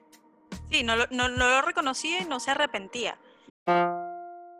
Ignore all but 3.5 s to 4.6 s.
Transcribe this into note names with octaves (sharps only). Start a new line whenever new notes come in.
F3